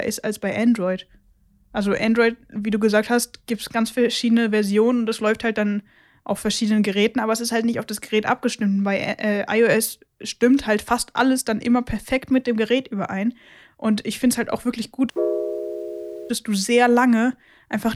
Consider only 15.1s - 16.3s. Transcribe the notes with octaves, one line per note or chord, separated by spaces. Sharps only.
F4 G#4 B4 D#5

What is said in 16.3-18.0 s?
dass du sehr lange einfach